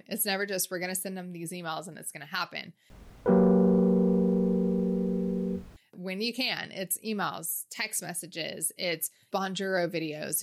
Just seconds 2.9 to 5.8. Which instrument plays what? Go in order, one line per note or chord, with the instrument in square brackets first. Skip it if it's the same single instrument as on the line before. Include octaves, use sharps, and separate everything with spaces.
[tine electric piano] F#3 A#3 G4 A#4 B4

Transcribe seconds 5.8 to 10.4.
When you can, it's emails, text messages, it's Bonjoro videos.